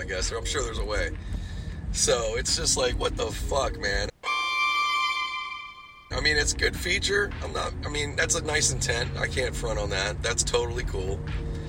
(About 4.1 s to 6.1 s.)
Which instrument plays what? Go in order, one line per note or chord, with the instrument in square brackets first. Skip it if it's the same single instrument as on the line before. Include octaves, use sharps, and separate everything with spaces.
[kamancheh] C6 D6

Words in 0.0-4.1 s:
I guess I'm sure there's a way. So it's just like, what the fuck, man?